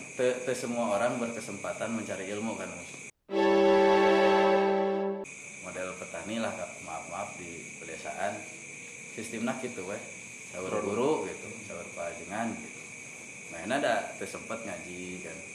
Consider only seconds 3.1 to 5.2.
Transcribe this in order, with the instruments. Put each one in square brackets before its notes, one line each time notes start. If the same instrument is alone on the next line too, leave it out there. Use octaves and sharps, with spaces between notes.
[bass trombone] G3 [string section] E4 A4 C#5